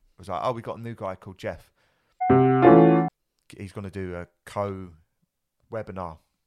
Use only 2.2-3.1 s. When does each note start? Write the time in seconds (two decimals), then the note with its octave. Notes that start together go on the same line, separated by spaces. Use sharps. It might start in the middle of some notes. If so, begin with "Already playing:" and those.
Already playing: F#5
2.30 C3
2.62 E3 A3 C#4 F4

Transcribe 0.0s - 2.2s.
was like, "Oh, we got a new guy called Jeff.